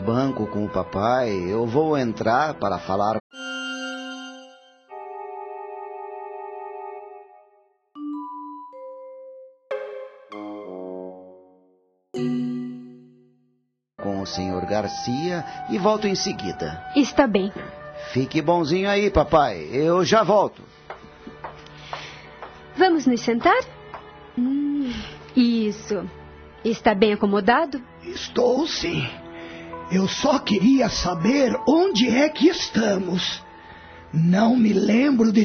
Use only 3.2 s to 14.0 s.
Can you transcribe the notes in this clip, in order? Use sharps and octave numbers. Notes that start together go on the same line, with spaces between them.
C4 F#5 F6 G6
G4 G#4 D#5 F#5 G#5 A5
D4
B5
C5
G#4 C5
G#2 C6
F#2
D3 B3 F#4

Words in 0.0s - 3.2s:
banco com o papai. Eu vou entrar para falar